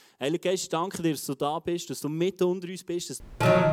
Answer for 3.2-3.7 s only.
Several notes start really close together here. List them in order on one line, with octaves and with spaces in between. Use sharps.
F3 F#3 D#3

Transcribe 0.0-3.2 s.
Heiliger Geist, danke dir, dass du da bist, dass du mit unter uns bist, dass